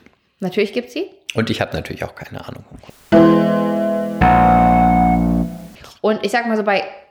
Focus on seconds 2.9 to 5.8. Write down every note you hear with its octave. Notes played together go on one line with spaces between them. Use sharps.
E3 G#3 B3 C5
A#1 F#5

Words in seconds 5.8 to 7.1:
Und ich sag mal so, bei,